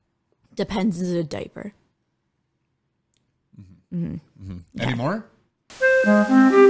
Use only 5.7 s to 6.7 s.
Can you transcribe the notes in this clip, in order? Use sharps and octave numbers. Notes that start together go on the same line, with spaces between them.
C5
G#3
C4
G4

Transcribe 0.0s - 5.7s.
Depends is a diaper. Mm-hmm. Mm-hmm. Yeah. Any more?